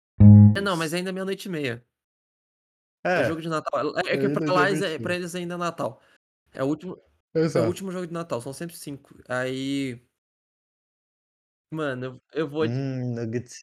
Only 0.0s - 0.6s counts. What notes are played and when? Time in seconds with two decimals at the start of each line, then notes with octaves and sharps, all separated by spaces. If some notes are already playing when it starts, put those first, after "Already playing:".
0.20 G#2